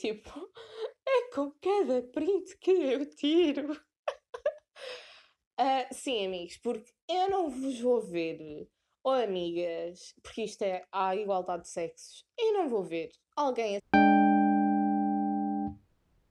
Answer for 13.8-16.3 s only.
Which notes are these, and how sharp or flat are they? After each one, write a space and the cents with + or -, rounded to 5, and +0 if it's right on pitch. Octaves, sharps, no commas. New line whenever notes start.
G#3 +0 D4 +0 G5 +5